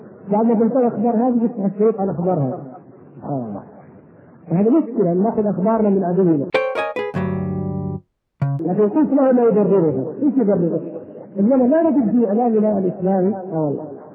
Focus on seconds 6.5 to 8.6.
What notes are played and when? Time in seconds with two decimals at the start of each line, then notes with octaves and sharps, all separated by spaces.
6.54 A4 C5 C#5 G5
6.75 A#4 C#5 D#5 G#5
6.96 G#4 B4
7.14 D2 G2 F#3 G3
8.42 C#3